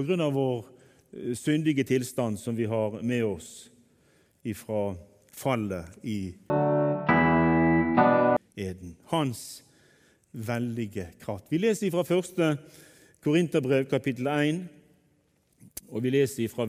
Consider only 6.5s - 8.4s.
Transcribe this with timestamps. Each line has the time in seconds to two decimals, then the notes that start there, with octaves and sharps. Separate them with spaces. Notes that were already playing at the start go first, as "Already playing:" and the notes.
Already playing: D3 F#3 A3 F#4
7.09 E2 E3 B3 E4
7.97 B2 B3 D4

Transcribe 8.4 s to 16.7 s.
Eden. Hans veldige kraft. Vi leser fra første Korinterbrev, kapittel 1, og vi leser fra